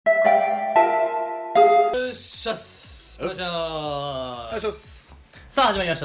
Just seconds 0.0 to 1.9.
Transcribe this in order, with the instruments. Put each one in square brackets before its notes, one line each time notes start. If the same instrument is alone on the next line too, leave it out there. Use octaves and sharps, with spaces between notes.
[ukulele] E5
D5 F5 G5
F4 A#4 E5 A5
G#4 F5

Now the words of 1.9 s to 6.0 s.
っしゃっす。よいしょっす。さあ、始まりました。